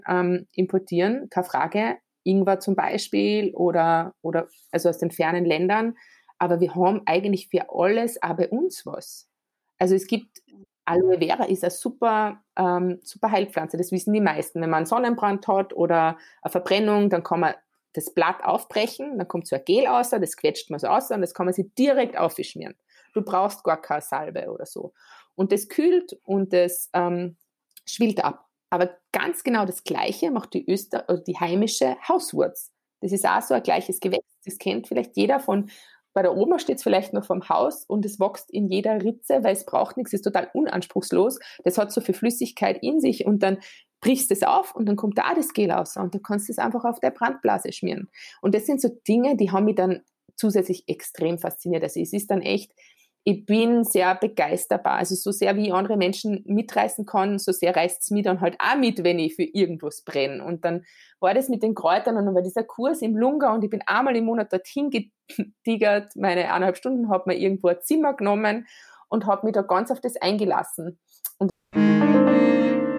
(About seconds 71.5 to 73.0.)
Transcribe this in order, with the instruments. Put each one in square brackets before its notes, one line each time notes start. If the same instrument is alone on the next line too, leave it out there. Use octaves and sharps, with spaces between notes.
[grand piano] D#3 [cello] G#3
[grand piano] D#3
D4
C4
[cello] A#3 [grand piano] D4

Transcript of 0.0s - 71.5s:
ähm, importieren, keine Frage. Ingwer zum Beispiel oder, oder also aus den fernen Ländern. Aber wir haben eigentlich für alles auch bei uns was. Also es gibt Aloe Vera ist eine super, ähm, super Heilpflanze, das wissen die meisten. Wenn man einen Sonnenbrand hat oder eine Verbrennung, dann kann man das Blatt aufbrechen, dann kommt so ein Gel raus, das quetscht man so aus und das kann man sich direkt aufschmieren. Du brauchst gar keine Salbe oder so. Und das kühlt und das ähm, schwillt ab. Aber ganz genau das Gleiche macht die Öster oder die heimische Hauswurz. Das ist auch so ein gleiches Gewächs. Das kennt vielleicht jeder von, bei der Oma steht es vielleicht noch vom Haus und es wächst in jeder Ritze, weil es braucht nichts, ist total unanspruchslos. Das hat so viel Flüssigkeit in sich und dann brichst es auf und dann kommt da das Gel raus und du kannst es einfach auf der Brandblase schmieren. Und das sind so Dinge, die haben mich dann zusätzlich extrem fasziniert. Also es ist dann echt, ich bin sehr begeisterbar. Also so sehr wie ich andere Menschen mitreißen kann, so sehr reißt es mich dann halt auch mit, wenn ich für irgendwas brenne. Und dann war das mit den Kräutern und dann war dieser Kurs im Lunga und ich bin einmal im Monat dorthin getigert, meine eineinhalb Stunden, habe mir irgendwo ein Zimmer genommen und habe mich da ganz auf das eingelassen. Und